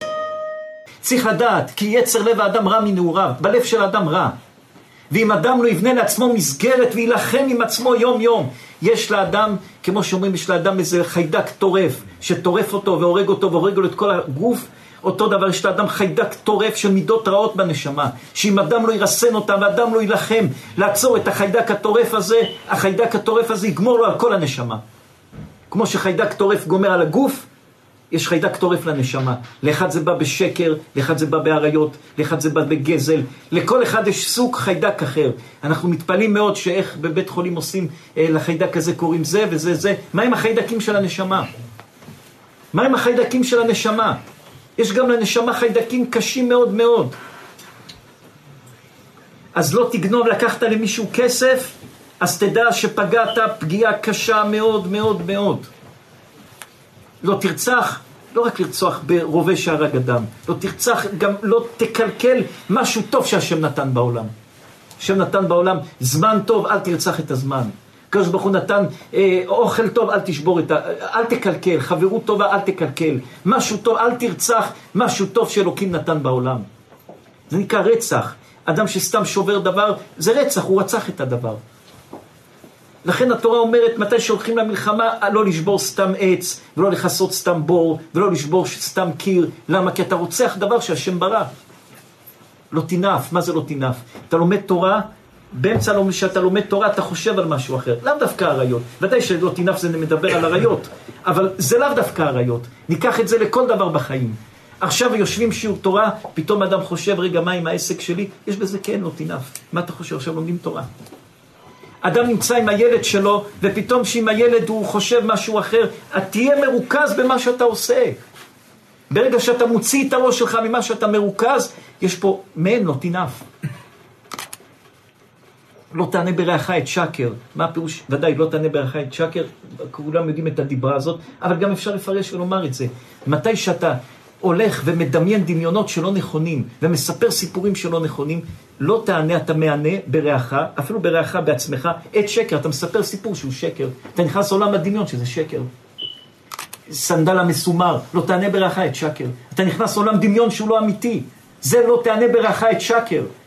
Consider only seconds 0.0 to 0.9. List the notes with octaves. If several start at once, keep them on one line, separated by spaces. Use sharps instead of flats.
D#5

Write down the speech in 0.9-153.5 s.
צריך לדעת, כי יצר לב האדם רע מנעוריו, בלב של האדם רע. ואם אדם לא יבנה לעצמו מסגרת ויילחם עם עצמו יום יום, יש לאדם, כמו שאומרים, יש לאדם איזה חיידק טורף, שטורף אותו והורג אותו והורג לו את כל הגוף, אותו דבר יש לאדם חיידק טורף של מידות רעות בנשמה, שאם אדם לא ירסן אותם ואדם לא יילחם לעצור את החיידק הטורף הזה, החיידק הטורף הזה יגמור לו על כל הנשמה. כמו שחיידק טורף גומר על הגוף, יש חיידק טורף לנשמה. לאחד זה בא בשקר, לאחד זה בא באריות, לאחד זה בא בגזל. לכל אחד יש סוג חיידק אחר. אנחנו מתפלאים מאוד שאיך בבית חולים עושים, אה, לחיידק הזה קוראים זה וזה זה. מה עם החיידקים של הנשמה? מה עם החיידקים של הנשמה? יש גם לנשמה חיידקים קשים מאוד מאוד. אז לא תגנוב, לקחת למישהו כסף, אז תדע שפגעת פגיעה קשה מאוד מאוד מאוד. לא תרצח, לא רק לרצוח ברובה שהרג אדם, לא תרצח, גם לא תקלקל משהו טוב שהשם נתן בעולם. השם נתן בעולם זמן טוב, אל תרצח את הזמן. הקדוש ברוך הוא נתן אה, אוכל טוב, אל תשבור את ה... אל תקלקל, חברות טובה, אל תקלקל. משהו טוב, אל תרצח, משהו טוב שאלוקים נתן בעולם. זה נקרא רצח. אדם שסתם שובר דבר, זה רצח, הוא רצח את הדבר. לכן התורה אומרת, מתי שהולכים למלחמה, לא לשבור סתם עץ, ולא לכסות סתם בור, ולא לשבור סתם קיר. למה? כי אתה רוצח דבר שהשם ברא. לא תנאף, מה זה לא תנאף? אתה לומד תורה, באמצע שאתה לומד תורה אתה חושב על משהו אחר, לאו דווקא אריות, ודאי שלא תנאף זה מדבר על אריות, אבל זה לאו דווקא אריות, ניקח את זה לכל דבר בחיים. עכשיו יושבים שיעור תורה, פתאום אדם חושב, רגע, מה עם העסק שלי? יש בזה כן, לא תנאף. מה אתה חושב? עכשיו לומדים תורה. אדם נמצא עם הילד שלו, ופתאום שעם הילד הוא חושב משהו אחר, תהיה מרוכז במה שאתה עושה. ברגע שאתה מוציא את הראש שלך ממה שאתה מרוכז, יש פה מעין לא תנאף. לא תענה ברעך את שקר. מה הפירוש? ודאי, לא תענה ברעך את שקר, כולם יודעים את הדיברה הזאת, אבל גם אפשר לפרש ולומר את זה. מתי שאתה הולך ומדמיין דמיונות שלא נכונים, ומספר סיפורים שלא נכונים, לא תענה, אתה מענה ברעך, אפילו ברעך בעצמך, את שקר, אתה מספר סיפור שהוא שקר. אתה נכנס לעולם הדמיון שזה שקר. סנדל המסומר, לא תענה ברעך את שקר. אתה נכנס לעולם דמיון שהוא לא אמיתי. זה לא תענה ברעך את שקר.